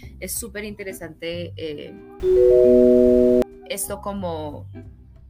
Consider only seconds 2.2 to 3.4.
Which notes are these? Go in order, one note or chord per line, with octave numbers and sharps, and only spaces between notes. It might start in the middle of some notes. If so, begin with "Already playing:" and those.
F#4
B4
D#5
B3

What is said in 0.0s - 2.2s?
es súper interesante eh,